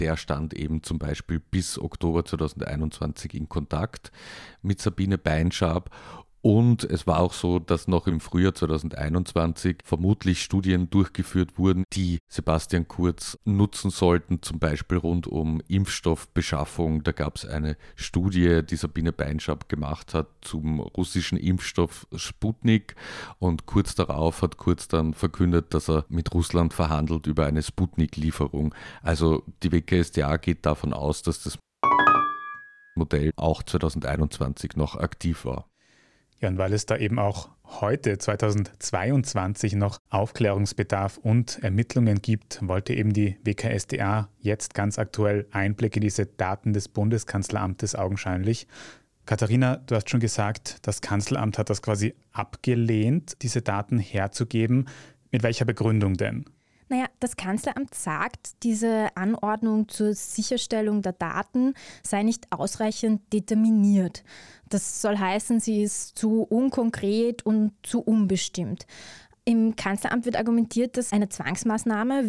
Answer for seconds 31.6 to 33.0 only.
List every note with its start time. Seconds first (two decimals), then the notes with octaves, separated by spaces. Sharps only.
31.83 C#6
31.91 B5
31.99 G#6
32.07 D#6
32.15 D6